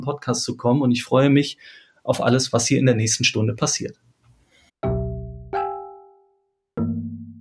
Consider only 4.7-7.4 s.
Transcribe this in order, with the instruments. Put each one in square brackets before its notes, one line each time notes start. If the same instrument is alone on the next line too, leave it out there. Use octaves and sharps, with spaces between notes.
[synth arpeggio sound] G#1 C#2 B2 F#3 G4 E5
G4 F5 G5 G#5 E6
G2 E3 A3 A#3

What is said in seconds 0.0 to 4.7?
Podcast zu kommen. Und ich freue mich auf alles, was hier in der nächsten Stunde passiert.